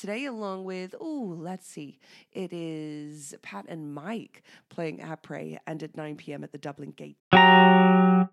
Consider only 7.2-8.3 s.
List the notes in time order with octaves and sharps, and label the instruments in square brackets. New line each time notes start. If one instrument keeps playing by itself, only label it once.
[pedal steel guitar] F#3 G4 A#5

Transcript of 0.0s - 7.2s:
today, along with, oh, let's see, it is Pat and Mike playing Après and at 9 p.m. at the Dublin Gate